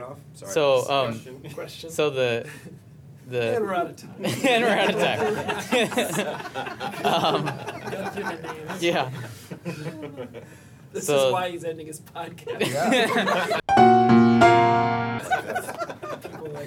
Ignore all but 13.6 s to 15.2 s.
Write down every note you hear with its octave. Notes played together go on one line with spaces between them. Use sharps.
G5
A#2 F#4 F#5
A#2
A#3 F4 F5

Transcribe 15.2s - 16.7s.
People like